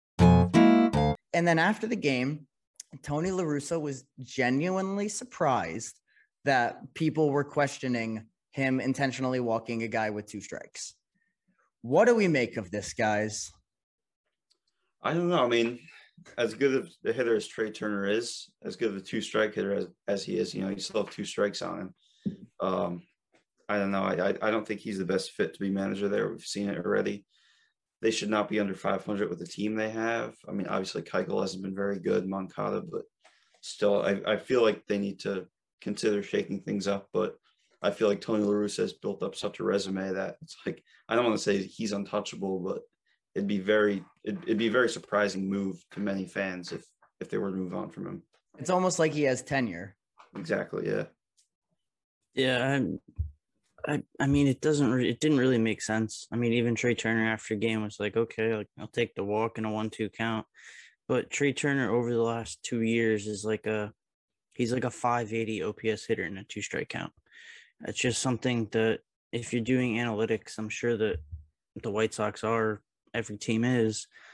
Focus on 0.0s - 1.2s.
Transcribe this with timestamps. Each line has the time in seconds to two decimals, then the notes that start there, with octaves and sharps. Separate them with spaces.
0.19 F2 B2 G#4 G#5
0.54 G#3 A#3 E4 F#4
0.93 D2 F5